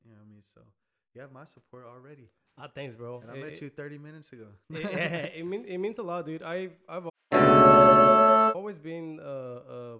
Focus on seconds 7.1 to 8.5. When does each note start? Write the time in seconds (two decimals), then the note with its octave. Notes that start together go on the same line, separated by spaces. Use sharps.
7.32 C#2 B2 D3 A3 A4 C#5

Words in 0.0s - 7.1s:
you know what i mean so you have my support already Ah, thanks, bro. and i It- met you 30 minutes ago it, it, mean, it means a lot, dude. I've I've